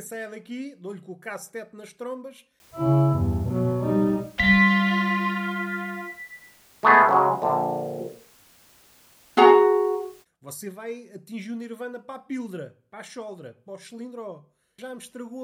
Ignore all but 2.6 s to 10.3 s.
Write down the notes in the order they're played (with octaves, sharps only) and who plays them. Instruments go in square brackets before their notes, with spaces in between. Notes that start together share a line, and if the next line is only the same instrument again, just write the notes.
[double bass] C#3 E4
E2 G2
B2 F#3
G3 D#4
[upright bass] G3 [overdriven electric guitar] F4 [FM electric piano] B6
[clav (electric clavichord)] G#3 A3 B3 G#4
C#3 F#3 G#3
A#1 D3
[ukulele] F#4 G#4 F#5 A#5